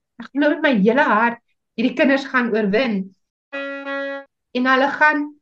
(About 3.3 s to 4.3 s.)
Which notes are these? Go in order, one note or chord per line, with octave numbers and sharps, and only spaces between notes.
C#4
C#4